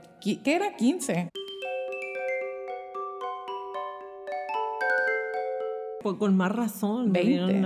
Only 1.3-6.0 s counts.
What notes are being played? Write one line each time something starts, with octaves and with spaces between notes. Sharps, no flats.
G4 G7
G7
C5 F#5 E7
G4 E7
D7
C5 F#5 D7
C7
G4
B4 F#5
G4 D6
B4 F#5 C6
G4 B5
D5 F#5 C6
G4
D5 F#5
A5
A4 B5
C5 F#5 G6
F#6
G6
A4 C7
C5 F#5
A4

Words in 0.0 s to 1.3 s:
¿qué era? 15.